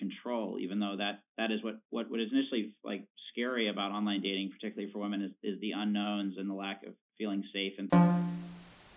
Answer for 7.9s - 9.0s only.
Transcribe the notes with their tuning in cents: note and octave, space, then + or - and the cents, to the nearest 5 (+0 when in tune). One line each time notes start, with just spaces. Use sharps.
F3 +0 D4 -35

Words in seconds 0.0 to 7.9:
control, even though that that is what what, what is initially like scary about online dating, particularly for women, is, is the unknowns and the lack of feeling safe and